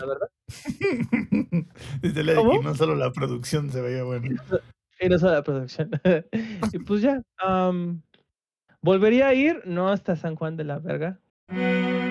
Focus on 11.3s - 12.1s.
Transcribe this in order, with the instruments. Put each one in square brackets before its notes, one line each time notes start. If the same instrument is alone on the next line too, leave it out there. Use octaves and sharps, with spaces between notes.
[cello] F#3 B3